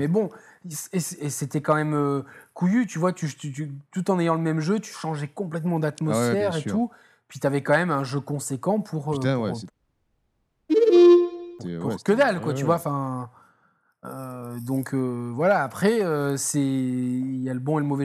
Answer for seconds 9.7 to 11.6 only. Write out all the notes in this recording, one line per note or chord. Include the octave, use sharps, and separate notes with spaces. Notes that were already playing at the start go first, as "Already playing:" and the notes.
D#4
A4
A#4
A4
F4